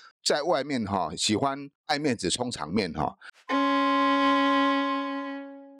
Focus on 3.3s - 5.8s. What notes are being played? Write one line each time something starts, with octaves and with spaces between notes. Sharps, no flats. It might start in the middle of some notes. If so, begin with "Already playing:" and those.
C#4 C6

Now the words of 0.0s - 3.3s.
在外面哈喜欢爱面子、充场面哈。